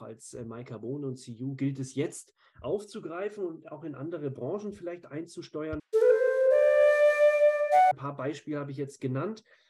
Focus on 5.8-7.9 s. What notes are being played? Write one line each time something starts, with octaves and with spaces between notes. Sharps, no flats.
A4
B4
C5
D5
F#5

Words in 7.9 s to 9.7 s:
Ein paar Beispiele habe ich jetzt genannt.